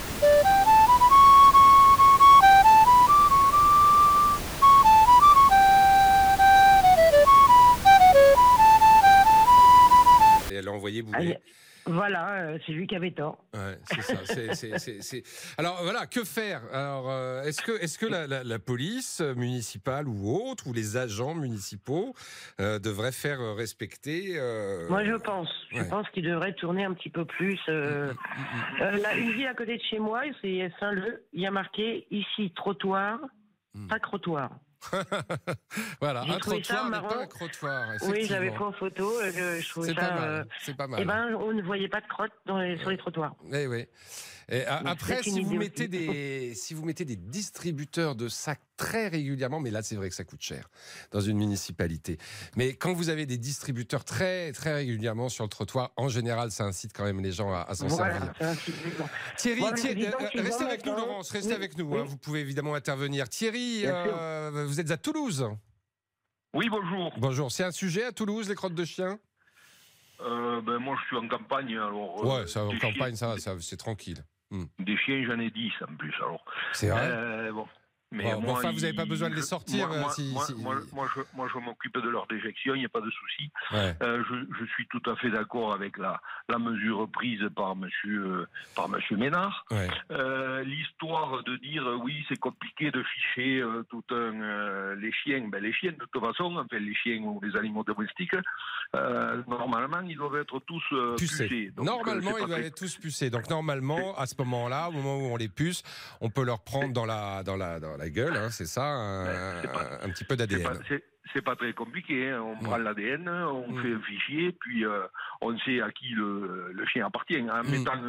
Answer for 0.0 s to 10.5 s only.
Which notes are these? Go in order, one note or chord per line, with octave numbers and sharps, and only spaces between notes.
D5
G5
A5
B5
B5
C#6
C#6
C#6
C#6
G5
A5
B5
D6
C#6
D6
C#6
A5
B5
D6
C#6
G5
G5
F#5
E5
D5
C#6
B5
G5
F#5
C#5
B5
A5
A5
G5
A5
B5
B5
B5
A5